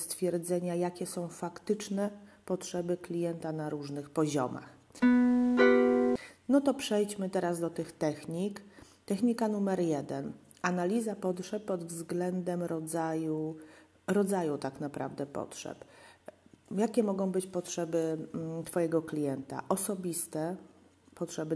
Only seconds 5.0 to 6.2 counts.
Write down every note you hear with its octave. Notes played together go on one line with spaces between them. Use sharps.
B3
F4 G4 B4 F#5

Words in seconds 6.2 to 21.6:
No to przejdźmy teraz do tych technik. Technika numer jeden analiza potrzeb pod względem rodzaju, rodzaju tak naprawdę potrzeb. Jakie mogą być potrzeby mm, Twojego klienta? Osobiste, potrzeby